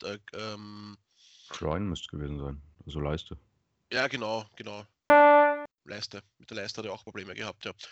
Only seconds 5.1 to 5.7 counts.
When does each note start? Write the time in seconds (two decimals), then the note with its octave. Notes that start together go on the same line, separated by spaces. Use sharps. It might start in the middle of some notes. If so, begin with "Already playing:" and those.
Already playing: D4